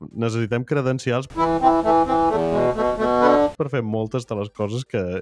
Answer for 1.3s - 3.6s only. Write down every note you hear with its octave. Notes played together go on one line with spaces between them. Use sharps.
E3 E4
E3 C4
E3 A3
E3 C4
E2 A3
B2 G#3
B2 A3
B2 A3
D3 B3